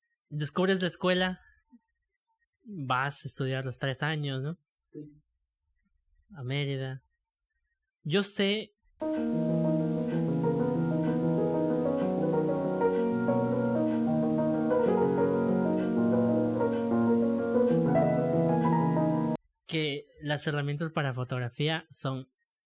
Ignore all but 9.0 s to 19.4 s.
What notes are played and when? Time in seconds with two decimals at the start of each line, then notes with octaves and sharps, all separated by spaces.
9.01 D#4
9.17 A#3
9.33 E3
9.49 E3
9.64 D#4
9.80 A#3
9.96 B3
10.12 E3
10.28 C#3
10.43 C#3 A#4
10.60 B3
10.75 E3
10.91 D#4
11.07 B3
11.22 E3
11.38 E3 G#4
11.54 D#4
11.70 B3
11.85 C#4
12.01 F#3
12.18 D#3 B4
12.33 D#3 A#4
12.49 C#4
12.64 F#3
12.81 C#4 A#4
12.97 A#3
13.12 B2
13.28 B2 C#5
13.43 C#4
13.52 B4
13.59 A#3
13.75 D#4
13.91 A#3
14.07 D#3
14.23 D#3
14.38 D#4
14.54 A#3
14.70 A#3 B4
14.79 A#4
14.86 F#3 G#4
14.97 C#3 A#4
15.18 C#4 A#4
15.33 A#3
15.49 F#3
15.65 D#4
15.81 A#3
15.96 A#2
16.12 A#2 B4
16.28 D#4
16.36 B4
16.44 A#3
16.55 B4
16.59 C#4 A#4
16.75 A#3
16.91 A#2
17.07 A#2 A#4
17.22 C#4
17.39 A#3
17.54 B3 B4
17.70 E3
17.86 C#3 F#5
17.95 E5
18.02 C#3 D#5
18.17 B3
18.33 E3
18.49 A#3 G#5
18.65 E3 B5
18.72 A#5
18.80 C#3
18.96 D#4 A#5
19.13 A#3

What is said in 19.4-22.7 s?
que las herramientas para fotografía son